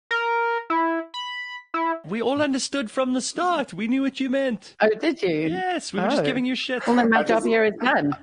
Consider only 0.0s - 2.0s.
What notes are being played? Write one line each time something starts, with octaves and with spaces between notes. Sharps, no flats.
A#4
E4
B5
E4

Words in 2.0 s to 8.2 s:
we all understood from the start. We knew what you meant. Oh, did you? Yes, we were just Oh. giving you shit. Well, then my I job just- here is done.